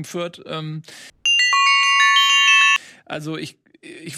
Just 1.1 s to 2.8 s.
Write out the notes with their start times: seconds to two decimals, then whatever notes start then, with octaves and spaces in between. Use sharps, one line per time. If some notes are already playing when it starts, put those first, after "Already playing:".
1.26 F7
1.39 B6
1.53 C#6
1.66 C#7
1.83 F7
2.00 A6
2.16 G7
2.30 F7
2.48 E7
2.61 A6